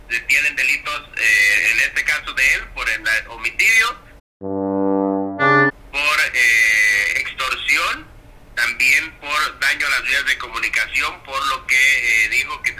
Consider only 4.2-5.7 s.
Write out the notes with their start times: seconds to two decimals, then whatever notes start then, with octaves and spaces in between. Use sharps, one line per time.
4.42 G2
5.39 C#3 D4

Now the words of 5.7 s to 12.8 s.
por eh, extorsión, también por daño a las vías de comunicación, por lo que eh, dijo que se